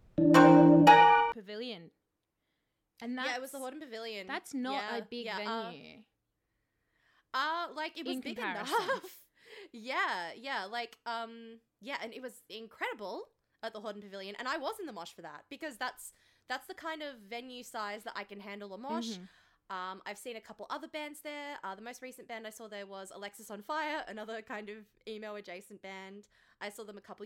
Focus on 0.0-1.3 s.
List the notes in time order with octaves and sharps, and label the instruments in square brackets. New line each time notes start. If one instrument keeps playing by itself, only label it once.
[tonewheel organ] E3 D4
[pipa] C4 F#4 A#4
[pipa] A#4 G#5 A#5 [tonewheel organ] D6 F#6